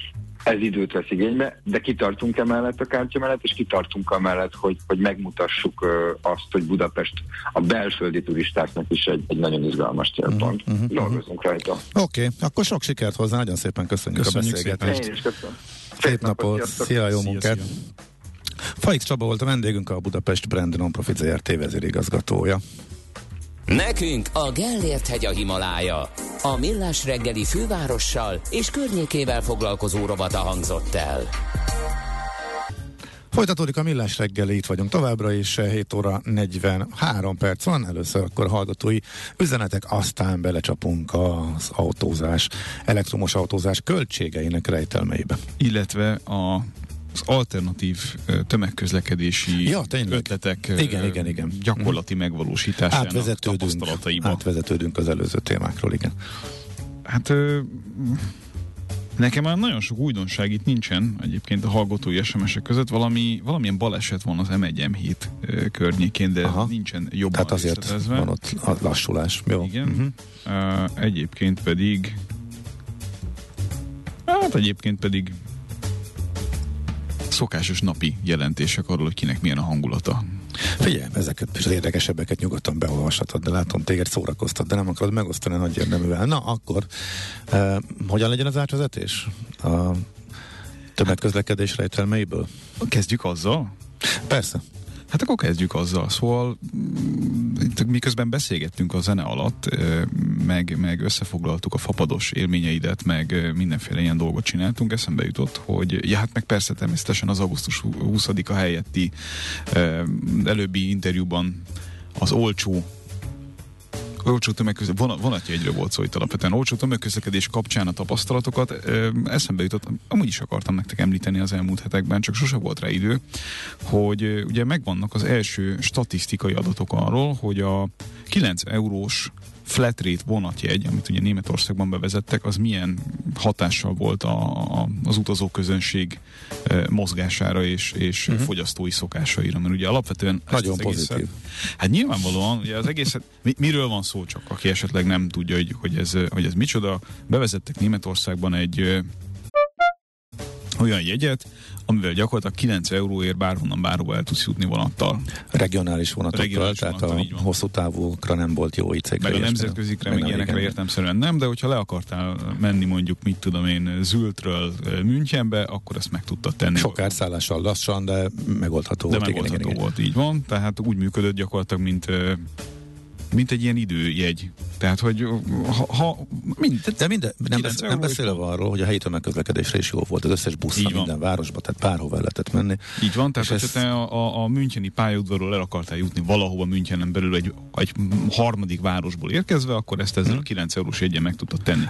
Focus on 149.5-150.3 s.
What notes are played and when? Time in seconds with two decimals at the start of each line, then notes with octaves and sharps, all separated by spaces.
149.56 D5
149.80 F5